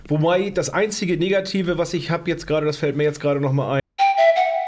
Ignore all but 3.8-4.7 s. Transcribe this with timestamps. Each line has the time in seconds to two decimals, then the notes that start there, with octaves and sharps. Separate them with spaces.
3.99 G5
4.17 E5
4.36 F#5